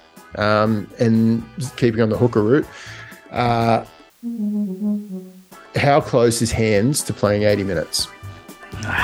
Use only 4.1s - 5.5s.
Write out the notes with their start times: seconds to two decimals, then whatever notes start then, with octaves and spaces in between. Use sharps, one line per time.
4.22 A#3
4.37 G#3
4.51 G#3
4.66 F#3
4.80 G#3
5.09 F#3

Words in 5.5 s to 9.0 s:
how close is Hands to playing 80 minutes?